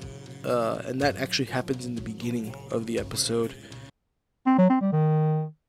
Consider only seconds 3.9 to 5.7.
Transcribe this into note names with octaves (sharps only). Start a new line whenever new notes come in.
C4
F#3
C4
G3
D#3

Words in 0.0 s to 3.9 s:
Uh, and that actually happens in the beginning of the episode.